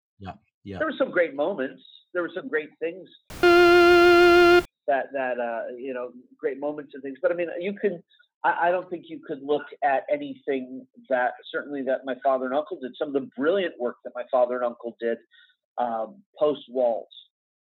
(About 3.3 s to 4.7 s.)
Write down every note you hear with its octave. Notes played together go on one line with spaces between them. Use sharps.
F4